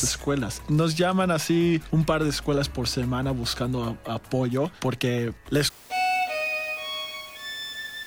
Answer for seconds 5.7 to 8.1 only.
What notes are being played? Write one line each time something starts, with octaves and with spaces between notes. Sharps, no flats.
F#5 E7
D#5 D#7
C#6
A6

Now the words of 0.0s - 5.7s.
escuelas. Nos llaman así un par de escuelas por semana buscando apoyo porque les